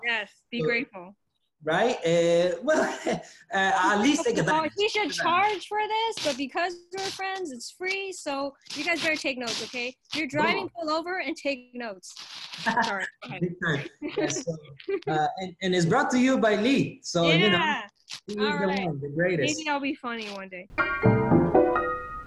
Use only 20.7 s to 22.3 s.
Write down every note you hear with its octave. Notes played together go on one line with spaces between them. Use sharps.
C#6 F6 G6 A#6 C7 D7
C2 A2 A4 C7
E2 D3 E3 F3
D#4 F4 F#4 B4 D5
D#6 F6 A#6